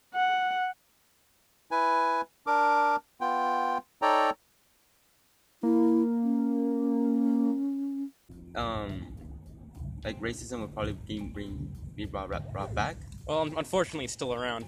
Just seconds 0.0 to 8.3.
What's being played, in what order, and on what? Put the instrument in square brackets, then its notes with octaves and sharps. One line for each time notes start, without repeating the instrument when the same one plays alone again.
[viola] F#5
[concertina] E4 B4 G#5
D4 A#4 D6
B3 F4 G5
D#4 A4 C#5 D5 G5 A#5
[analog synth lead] A#3 [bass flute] E4
[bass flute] C#4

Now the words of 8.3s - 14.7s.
um, like racism would probably be bring be brought brought back. Well, unfortunately, it's still around.